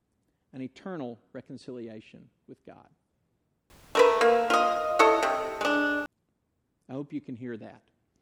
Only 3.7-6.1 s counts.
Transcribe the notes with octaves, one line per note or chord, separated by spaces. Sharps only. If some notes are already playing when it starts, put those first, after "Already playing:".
A3 A#4 B4
A#3
F4 D#5
E4 A4 C#5 D#5
C3
G#3 D4